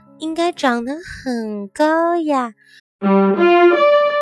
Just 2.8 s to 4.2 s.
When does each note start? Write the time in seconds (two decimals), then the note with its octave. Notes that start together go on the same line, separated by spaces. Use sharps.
3.03 G3
3.38 F4
3.75 D5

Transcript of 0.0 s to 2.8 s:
应该长得很高呀。